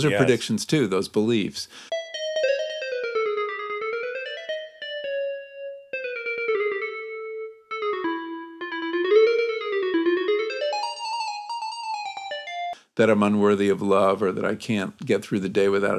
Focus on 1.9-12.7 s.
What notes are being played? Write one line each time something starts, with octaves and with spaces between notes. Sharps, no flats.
E5
D#5
D#5
C5
C#5
D#5
D#5
C5
B4
A#4
A4
G#4
G#4
G4
G#4
G#4
A4
A#4
B4
C5
D5
E5
D#5
D5
C#5
C5
B4
A#4
A#4
A#4
A4
G4
G#4
G4
A4
A4
G#4
F#4
E4
F4
E4
E4
F4
F#4
G#4
A4
A#4
A#4
A4
G#4
G4
F#4
E4
F4
F#4
G#4
A4
C5
D5
G#5
A#5
A#5
A5
A#5
A5
G#5
A#5
A5
A#5
A5
G#5
G5
G5
D5
F5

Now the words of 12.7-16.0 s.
that I'm unworthy of love, or that I can't get through the day without